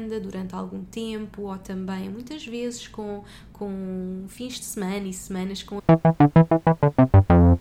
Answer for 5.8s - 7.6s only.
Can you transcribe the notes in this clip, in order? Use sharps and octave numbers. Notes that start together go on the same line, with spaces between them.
E3
E3
D3
E3
E3
E3
D3
C3
G2
F2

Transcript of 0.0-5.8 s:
durante algum tempo, ou também muitas vezes com, com fins de semana e semanas com